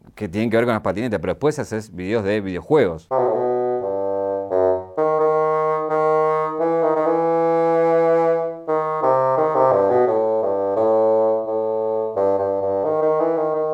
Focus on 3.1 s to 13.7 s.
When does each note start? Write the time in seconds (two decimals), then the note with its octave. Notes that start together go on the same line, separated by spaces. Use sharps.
3.11 C3
3.18 B2
3.27 A2
3.35 B2
3.81 G2
4.50 F#2
4.97 D#3
5.20 D#3
5.89 D#3
6.60 E3
6.83 D#3
6.96 D#3
7.06 E3
8.68 D#3
9.02 C3
9.37 D#3
9.55 C3
9.72 G2
9.90 B2
10.07 A2
10.42 G2
10.76 A2
11.47 A2
12.16 G2
12.38 G2
12.62 G2
12.85 D#3
13.02 D#3
13.20 E3
13.37 D#3
13.55 D#3